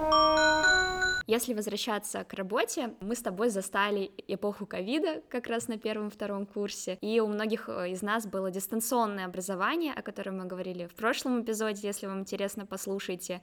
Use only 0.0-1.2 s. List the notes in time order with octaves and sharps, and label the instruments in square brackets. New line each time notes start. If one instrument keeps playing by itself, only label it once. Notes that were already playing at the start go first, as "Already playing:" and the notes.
Already playing: [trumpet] D#4
[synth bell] D6
F#6
[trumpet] F#4 [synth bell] F#6
[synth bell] F#6